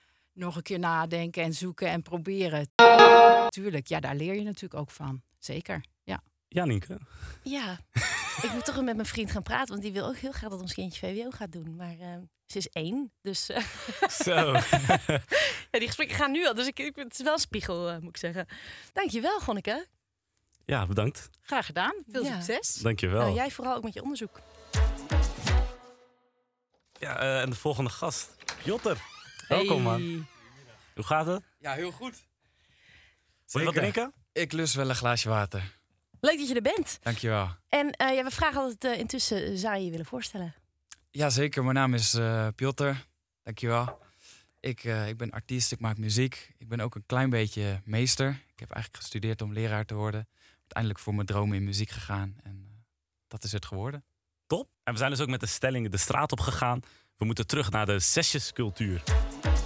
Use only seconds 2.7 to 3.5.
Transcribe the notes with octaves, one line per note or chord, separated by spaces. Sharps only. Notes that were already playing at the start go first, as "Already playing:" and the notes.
A#3 A#4
A#3 G#4